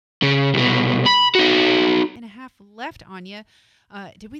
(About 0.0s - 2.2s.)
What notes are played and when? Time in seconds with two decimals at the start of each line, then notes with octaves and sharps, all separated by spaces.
0.22 C#3
0.54 C2 B2
1.06 B5
1.35 D#4 F#4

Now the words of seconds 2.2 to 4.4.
and a half left, Anya. Uh, did we